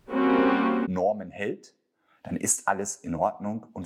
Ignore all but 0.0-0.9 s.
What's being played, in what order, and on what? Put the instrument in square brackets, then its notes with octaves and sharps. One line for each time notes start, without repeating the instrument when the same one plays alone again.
[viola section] G3 A#3 C4 C#4 F#4